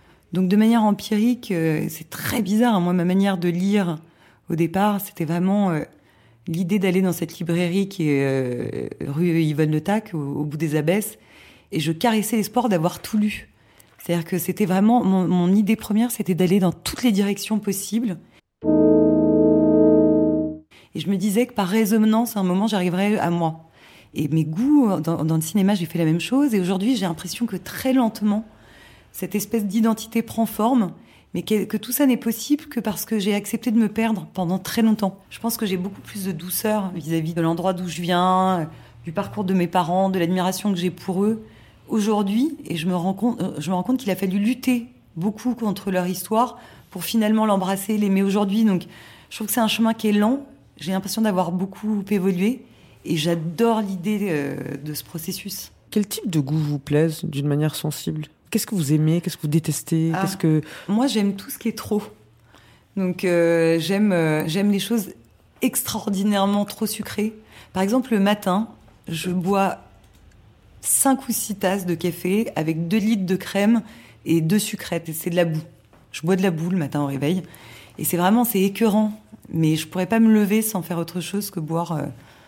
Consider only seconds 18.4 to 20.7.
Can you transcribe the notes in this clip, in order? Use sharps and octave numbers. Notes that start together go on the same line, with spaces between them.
E2 A3 D#4 A4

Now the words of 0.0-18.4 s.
Donc de manière empirique, euh, c'est très bizarre. Hein. Moi, ma manière de lire au départ, c'était vraiment euh, l'idée d'aller dans cette librairie qui est euh, rue Yvonne Le Tac, au, bout des Abbesses, et je caressais l'espoir d'avoir tout lu. C'est-à-dire que c'était vraiment mon, idée première, c'était d'aller dans toutes les directions possibles.